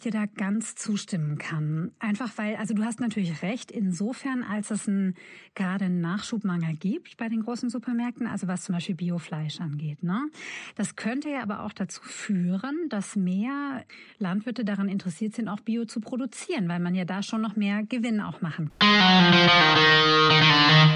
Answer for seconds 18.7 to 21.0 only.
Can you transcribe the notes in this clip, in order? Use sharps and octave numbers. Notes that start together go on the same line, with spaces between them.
G#3
F#3
F3
F3
F3
D#3
D#3
D#3
D#3
D3
D#3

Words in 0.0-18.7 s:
dir da ganz zustimmen kann. Einfach weil, also du hast natürlich recht, insofern, als es einen, gerade einen Nachschubmangel gibt bei den großen Supermärkten, also was zum Beispiel Biofleisch angeht. Ne? Das könnte ja aber auch dazu führen, dass mehr Landwirte daran interessiert sind, auch Bio zu produzieren, weil man ja da schon noch mehr Gewinn auch machen